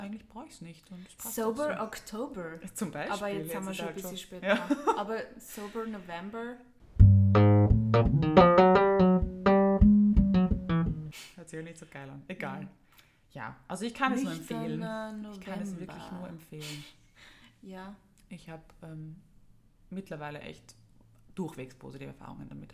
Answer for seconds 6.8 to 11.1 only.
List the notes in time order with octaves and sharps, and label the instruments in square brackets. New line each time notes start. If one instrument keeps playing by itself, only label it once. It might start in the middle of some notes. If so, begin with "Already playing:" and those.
[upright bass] G2
G#2
A2
A#2
A2
E3
D#3
F#3
F3
F#3
G3
F#3
F#3
G3
G#3
G3
F#3
F#3
E3
D#3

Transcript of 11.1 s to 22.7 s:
Hört sich ja nicht so geil an. Egal. Ja, also ich kann es nur empfehlen. Nüchterner Ich kann es November. wirklich nur empfehlen. Ja. Ich habe ähm, mittlerweile echt durchwegs positive Erfahrungen damit.